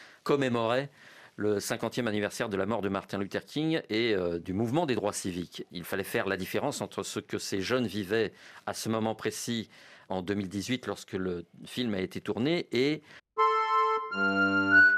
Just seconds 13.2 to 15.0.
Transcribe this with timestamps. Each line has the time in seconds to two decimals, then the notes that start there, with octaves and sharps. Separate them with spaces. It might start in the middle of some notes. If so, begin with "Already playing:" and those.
13.38 A4 C6
14.12 G2 F6
14.72 F#6